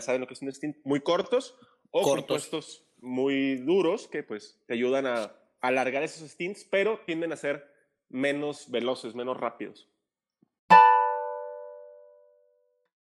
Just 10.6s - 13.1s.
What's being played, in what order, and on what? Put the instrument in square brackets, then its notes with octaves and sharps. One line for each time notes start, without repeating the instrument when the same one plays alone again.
[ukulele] B4 D5 A5 B5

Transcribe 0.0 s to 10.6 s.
saben lo que es un stint, muy cortos, o compuestos muy duros, que pues te ayudan a alargar esos stints, pero tienden a ser menos veloces, menos rápidos.